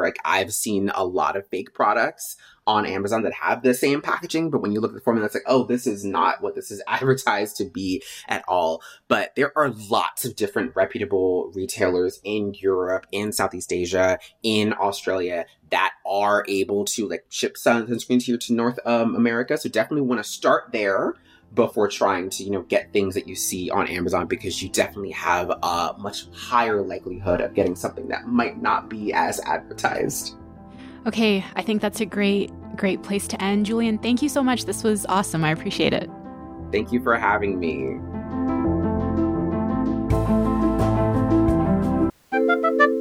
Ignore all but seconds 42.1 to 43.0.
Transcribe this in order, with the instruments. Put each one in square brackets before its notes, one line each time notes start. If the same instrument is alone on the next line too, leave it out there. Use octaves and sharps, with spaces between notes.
[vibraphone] C4 E4 A4 C5 [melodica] G5
[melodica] F5
E5
D5